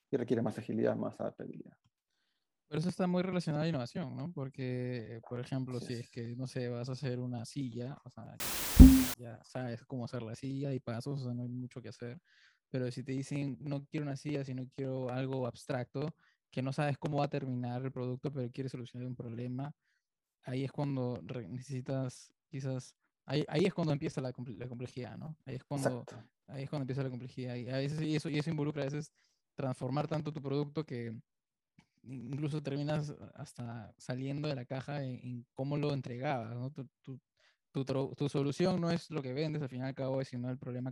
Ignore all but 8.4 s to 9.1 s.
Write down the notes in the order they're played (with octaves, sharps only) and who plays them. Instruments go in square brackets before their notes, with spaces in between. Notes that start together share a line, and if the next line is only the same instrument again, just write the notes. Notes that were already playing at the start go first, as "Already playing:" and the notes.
[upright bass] C4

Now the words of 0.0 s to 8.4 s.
y requiere más agilidad, más adaptabilidad. Pero eso está muy relacionado a la innovación, ¿no? Porque, por ejemplo, si es que, no sé, vas a hacer una silla, o sea,